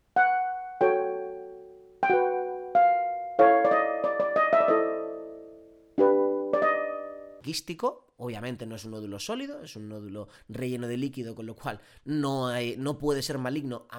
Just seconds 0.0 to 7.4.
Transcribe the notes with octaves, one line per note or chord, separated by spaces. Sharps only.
F#5
F#4 A4 C#5 G5
G5
F#4 B4 F#5
F5
E4 A4 C#5 F5
D5
D#5
D5
D5
D#5
E5
D5
E4 A4 C5 D#5
D4 G4 B4
D5
D#5